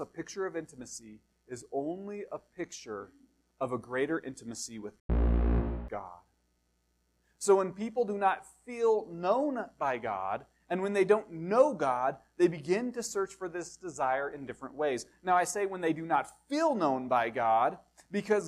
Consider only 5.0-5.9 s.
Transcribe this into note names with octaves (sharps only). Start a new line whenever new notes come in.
A#1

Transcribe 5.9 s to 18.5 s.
God. So when people do not feel known by God, and when they don't know God, they begin to search for this desire in different ways. Now, I say when they do not feel known by God, because